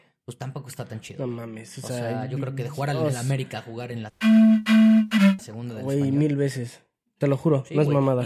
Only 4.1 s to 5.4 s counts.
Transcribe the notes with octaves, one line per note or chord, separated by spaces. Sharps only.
A3
A3
A3
G3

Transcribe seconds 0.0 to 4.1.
pues tampoco está tan chido. No mames. O, o sea, yo creo que de jugar en o el América jugar en la